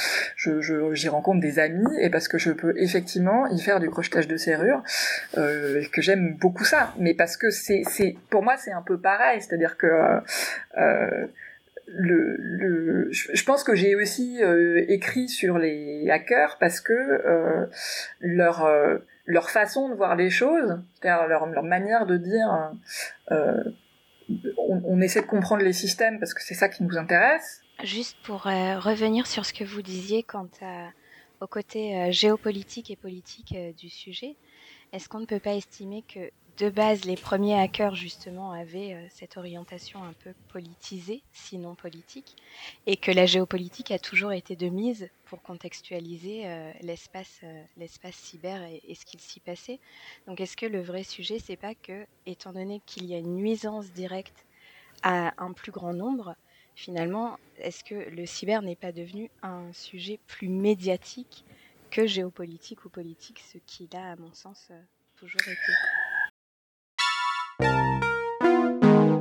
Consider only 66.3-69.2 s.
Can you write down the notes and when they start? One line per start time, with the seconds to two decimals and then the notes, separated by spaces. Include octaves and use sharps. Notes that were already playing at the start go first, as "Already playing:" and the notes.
66.99 B5 C#6 E6 F6 A6
67.59 C2 A#4 A5
68.02 A#4
68.41 B3 E4 F4
68.82 D#3 G#3 B3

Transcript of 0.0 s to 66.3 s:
je, je, j'y rencontre des amis et parce que je peux effectivement y faire du crochetage de serrure, euh, que j'aime beaucoup ça. Mais parce que c'est, c'est, pour moi, c'est un peu pareil. C'est-à-dire que euh, le, le, je pense que j'ai aussi euh, écrit sur les hackers parce que euh, leur euh, leur façon de voir les choses, c'est-à-dire leur, leur manière de dire, on, on, essaie de comprendre les systèmes parce que c'est ça qui nous intéresse. Juste pour revenir sur ce que vous disiez quant à, au côté géopolitique et politique du sujet, est-ce qu'on ne peut pas estimer que de base, les premiers hackers, justement, avaient euh, cette orientation un peu politisée, sinon politique, et que la géopolitique a toujours été de mise pour contextualiser euh, l'espace, euh, l'espace cyber et, ce qu'il s'y passait. Donc, est-ce que le vrai sujet, c'est pas que, étant donné qu'il y a une nuisance directe à un plus grand nombre, finalement, est-ce que le cyber n'est pas devenu un sujet plus médiatique que géopolitique ou politique, ce qu'il a, à mon sens, toujours été